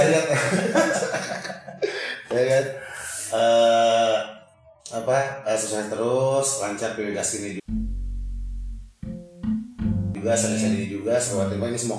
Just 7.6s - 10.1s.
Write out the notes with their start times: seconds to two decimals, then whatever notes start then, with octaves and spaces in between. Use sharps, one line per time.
7.68 F#1
9.03 F3
9.43 B3
9.79 G1 F2